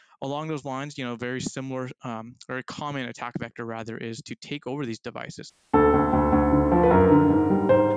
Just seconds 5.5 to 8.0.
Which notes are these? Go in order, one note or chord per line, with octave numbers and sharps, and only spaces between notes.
D2 A4
D2
D2
D2
D3
F3
B4
F#2 A#4
D3
G#2
G3
G#2 C5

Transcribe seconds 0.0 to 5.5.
along those lines, you know, very similar, um, very common attack vector rather is to take over these devices.